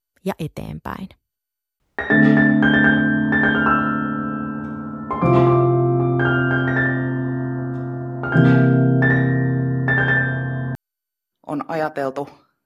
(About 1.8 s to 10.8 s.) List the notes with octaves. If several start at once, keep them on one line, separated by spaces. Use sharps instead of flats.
A#6
D3 A3 C4 A6
A6
G6
A6
G6
A6
G6
F6
E6
C6
C3 F3 C4 E4 D6
C6
D6
D6
G6
F6
G6
A#6
A6
F6
C3 E3 A#3 G6
A6
A#6
A6
G6
A6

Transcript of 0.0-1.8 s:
ja eteenpäin.